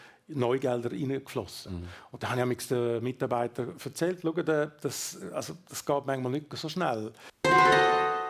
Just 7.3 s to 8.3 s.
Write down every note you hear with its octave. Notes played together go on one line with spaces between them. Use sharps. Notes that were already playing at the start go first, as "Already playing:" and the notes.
C5
F#4
B4
A4
D#5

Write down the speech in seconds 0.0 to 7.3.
Neugelder reingeflossen. Mhm. Und da habe ich den Mitarbeitern erzählt, schau, das, also, das geht manchmal nicht so schnell.